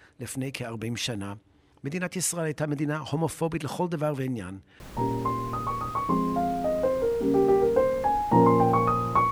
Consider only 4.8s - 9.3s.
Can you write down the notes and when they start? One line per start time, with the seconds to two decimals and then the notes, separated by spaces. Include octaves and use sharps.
4.97 A#2 G3 C#4 A#5
5.25 C6
5.53 D#6
5.67 C#6
5.81 D#6
5.95 C#6
6.08 F3 G#3 C4 C6
6.36 F5
6.64 D#5
6.83 C5
7.02 A#4
7.20 C#3 G3 A#3
7.34 G4
7.48 G4
7.62 A#4
7.76 C5
8.04 G#5
8.31 A#2 F3 A#3 C#4 A#5
8.46 C6
8.60 G5
8.73 C#6
8.87 D#6
9.15 C#6